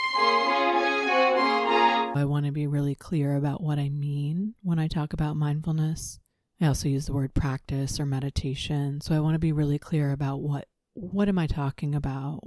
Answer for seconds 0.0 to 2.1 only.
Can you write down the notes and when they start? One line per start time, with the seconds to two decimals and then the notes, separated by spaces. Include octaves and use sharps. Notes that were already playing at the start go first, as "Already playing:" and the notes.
Already playing: C6
0.15 A#3 C#4 G#4
0.46 C#4 F4 G#4
0.75 C#4 G#4 G#5
1.06 C4 F#4
1.36 A#3 C#4 G#4 C6
1.65 A#3 C#4 F4 G#4 A#5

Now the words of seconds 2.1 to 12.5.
I want to be really clear about what I mean when I talk about mindfulness. I also use the word practice or meditation. So I want to be really clear about what what am I talking about?